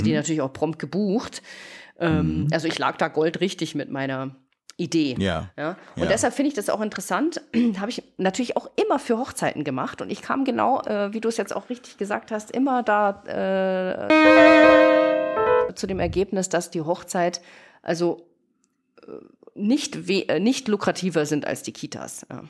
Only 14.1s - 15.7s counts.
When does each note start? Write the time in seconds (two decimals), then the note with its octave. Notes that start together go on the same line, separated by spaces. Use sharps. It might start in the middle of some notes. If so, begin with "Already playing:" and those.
Already playing: D#4 D#5
14.25 C5
14.36 E5
14.47 D#5
14.63 C5
14.69 D#5
15.36 A4
15.46 B4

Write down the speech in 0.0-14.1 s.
sie die mhm. natürlich auch prompt gebucht. Ähm, mhm. Also ich lag da goldrichtig mit meiner Idee. Ja. ja? Und ja. deshalb finde ich das auch interessant. Habe ich natürlich auch immer für Hochzeiten gemacht. Und ich kam genau, äh, wie du es jetzt auch richtig gesagt hast, immer da